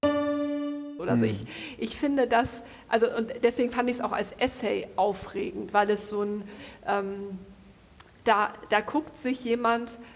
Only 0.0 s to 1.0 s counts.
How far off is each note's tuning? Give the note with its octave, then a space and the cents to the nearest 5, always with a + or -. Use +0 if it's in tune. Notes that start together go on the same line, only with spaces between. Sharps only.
D4 -30 D5 -5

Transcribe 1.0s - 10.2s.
Oder mhm. ich, ich finde das, also und deswegen fand ich es auch als Essay aufregend, weil es so ein, ähm, da, da guckt sich jemand